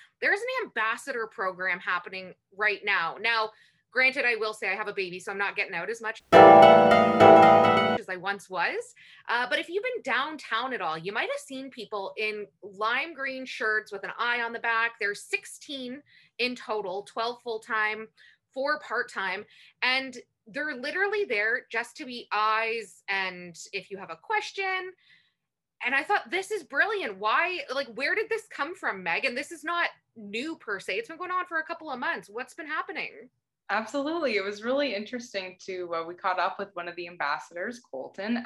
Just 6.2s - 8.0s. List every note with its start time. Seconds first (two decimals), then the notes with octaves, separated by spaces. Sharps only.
6.32 A2 E3 G3 A#3 D5 E5
6.62 E5 F#5
6.91 D#5 F5
7.20 A2 E3 G3 A#3 E5 F#5
7.36 E5
7.42 D#5 F5
7.64 E5 F#5
7.77 F#5